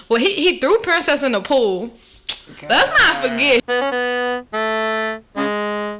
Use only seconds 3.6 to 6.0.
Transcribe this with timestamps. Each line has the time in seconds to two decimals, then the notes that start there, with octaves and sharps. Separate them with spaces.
3.70 B3
3.81 C#4
3.92 B3
4.53 A3
5.37 C#3 G#3